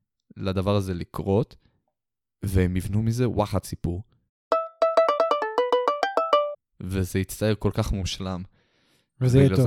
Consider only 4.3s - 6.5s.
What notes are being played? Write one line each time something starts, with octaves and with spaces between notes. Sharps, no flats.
E5
E5
E5
D5
E5
D5
A4
B4
B4
D5
G5
E5
D5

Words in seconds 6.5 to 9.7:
וזה יצטייר כל כך מושלם. וזה יהיה בגלל טוב.